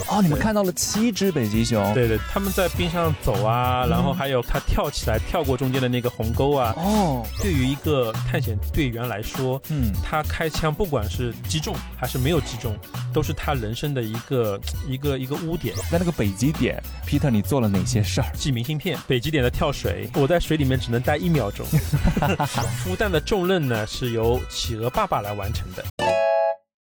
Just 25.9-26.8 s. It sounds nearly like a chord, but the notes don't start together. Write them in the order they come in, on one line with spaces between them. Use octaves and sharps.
D5 A5 C#5 E5 G#5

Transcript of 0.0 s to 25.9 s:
哦，你们看到了七只北极熊。对对，他们在冰上走啊，然后还有他跳起来跳过中间的那个鸿沟啊。哦，对于一个探险队员来说，嗯，他开枪不管是击中还是没有击中，都是他人生的一个一个一个污点。在那个北极点，Peter，你做了哪些事儿？寄明信片，北极点的跳水，我在水里面只能待一秒钟。孵蛋的重任呢是由企鹅爸爸来完成的。